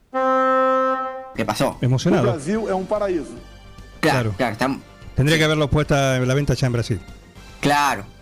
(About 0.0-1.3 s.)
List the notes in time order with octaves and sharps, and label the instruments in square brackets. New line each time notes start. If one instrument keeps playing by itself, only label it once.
[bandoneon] C4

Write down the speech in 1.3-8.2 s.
que pasó. Emocionado. Brasil é um paraíso. Claro, claro, está- Tendría que haberlo puesta en la venta ya en Brasil. claro,